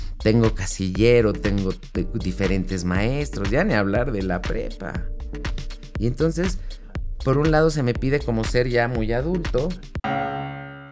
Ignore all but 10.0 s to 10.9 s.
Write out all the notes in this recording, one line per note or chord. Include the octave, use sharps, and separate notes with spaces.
C#2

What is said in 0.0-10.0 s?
tengo casillero, tengo diferentes maestros, ya ni hablar de la prepa. Y entonces, por un lado se me pide como ser ya muy adulto,